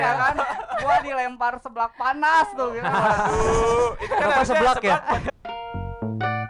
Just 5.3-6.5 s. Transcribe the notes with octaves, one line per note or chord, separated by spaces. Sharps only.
A#4 F5
F#1
A2
D5 F#5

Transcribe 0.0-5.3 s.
Iya kan? Gua dilempar seblak panas tuh gitu. Aduh, itu kan Kenapa harusnya seblak ya?